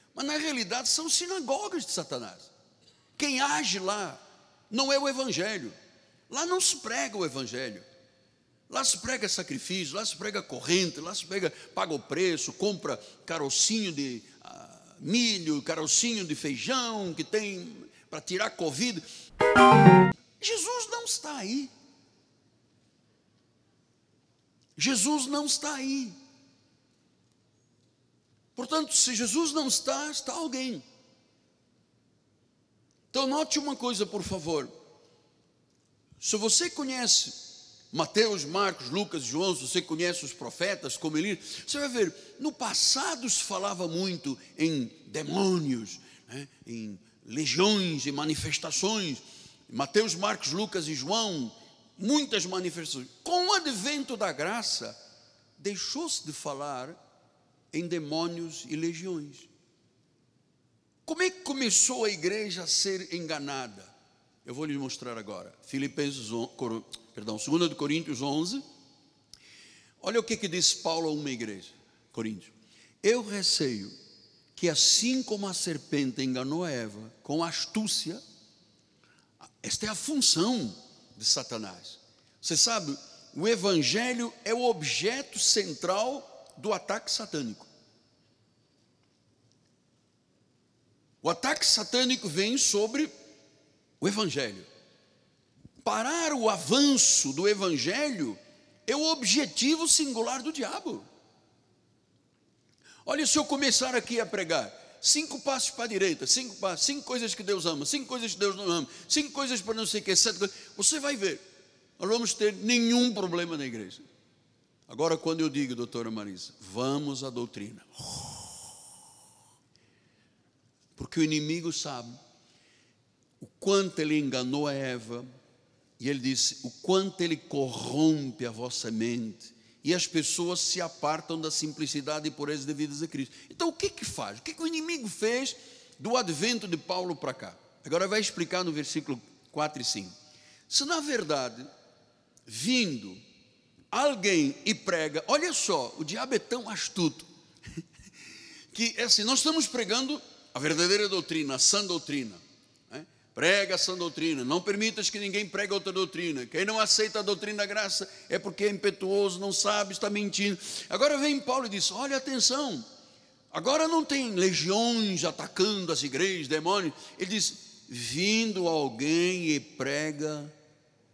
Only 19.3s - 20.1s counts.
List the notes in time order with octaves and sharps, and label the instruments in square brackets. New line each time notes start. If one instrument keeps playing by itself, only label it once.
[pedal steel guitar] D#4 G#4 [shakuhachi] B4
[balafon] B3 G4 [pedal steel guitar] D#5 C6 [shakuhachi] G5 [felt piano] F6
[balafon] D3 A#4 A5 [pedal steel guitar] G3 A3 G4
[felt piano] F#3 [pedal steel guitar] F5 A#5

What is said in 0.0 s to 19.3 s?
mas na realidade são sinagogas de Satanás. Quem age lá não é o evangelho. Lá não se prega o evangelho. Lá se prega sacrifício, lá se prega corrente, lá se prega, paga o preço, compra carocinho de ah, milho, carocinho de feijão que tem para tirar Covid.